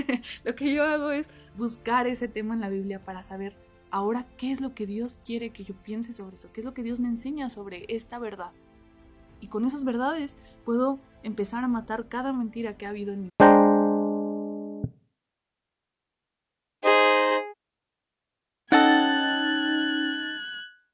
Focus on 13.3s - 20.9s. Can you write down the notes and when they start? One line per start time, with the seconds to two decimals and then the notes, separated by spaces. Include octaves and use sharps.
13.40 G#3 D4 C5 G5 A#5
16.84 D#4 G#4 C5 D#5
18.72 C#4 D#4 A4 D#5 F#5 F#6 G#6 A6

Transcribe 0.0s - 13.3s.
lo que yo hago es buscar ese tema en la Biblia para saber ahora qué es lo que Dios quiere que yo piense sobre eso, qué es lo que Dios me enseña sobre esta verdad. Y con esas verdades puedo empezar a matar cada mentira que ha habido en mi